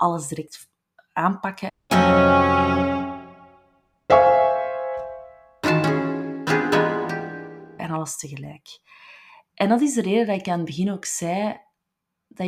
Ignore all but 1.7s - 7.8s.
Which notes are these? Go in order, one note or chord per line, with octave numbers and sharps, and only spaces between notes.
F2 C3 F#3 C#4 D#5 E5 G5 G#5
C5 E5 F5 G#5 C#6
D#3 E3 F4 F#4 A5
C#4 G#4
B3 C4 D4 F4 G4 G#4
E3 G3 G#3 A#3 B3 F4
G4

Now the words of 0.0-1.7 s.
alles direct aanpakken